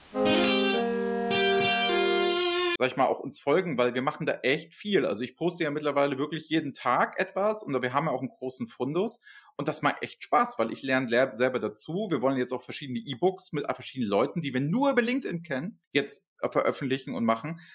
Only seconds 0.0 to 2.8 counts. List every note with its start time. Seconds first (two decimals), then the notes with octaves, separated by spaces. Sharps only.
0.14 G#3 C4
0.26 D#4
0.34 F4
0.44 G4
0.72 G3 A#3
1.31 G4
1.61 G4
1.89 F4